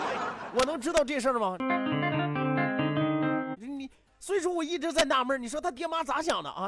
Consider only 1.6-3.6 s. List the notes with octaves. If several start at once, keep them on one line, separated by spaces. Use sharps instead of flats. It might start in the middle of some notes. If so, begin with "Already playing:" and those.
Already playing: C4
G#3 F4
D#4
D3
F4
D3 D#4
F4
C4 G4
G#3 F4
D3 D#4
D#3 D#4
C4